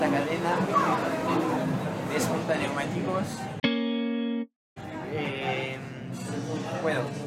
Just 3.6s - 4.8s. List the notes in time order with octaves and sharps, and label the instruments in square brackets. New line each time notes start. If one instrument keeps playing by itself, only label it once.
[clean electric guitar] A#3 C#4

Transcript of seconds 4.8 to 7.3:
eh, bueno,